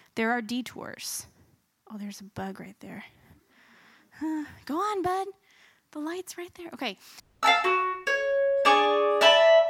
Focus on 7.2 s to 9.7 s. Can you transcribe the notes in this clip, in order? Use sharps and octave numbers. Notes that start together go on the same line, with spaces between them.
F5 G5 A5 E6
F#4
C#5
D4 G#4 D5 C#6
D5 E5 A5 B5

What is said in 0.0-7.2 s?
There are detours. Oh, there's a bug right there. Huh. Go on, bud. The light's right there. Okay.